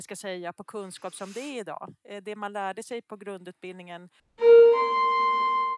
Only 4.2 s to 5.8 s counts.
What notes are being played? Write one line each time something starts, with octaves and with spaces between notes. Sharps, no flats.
A#4
C6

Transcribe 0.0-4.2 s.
ska säga på kunskap som det är idag. Eh, det man lärde sig på grundutbildningen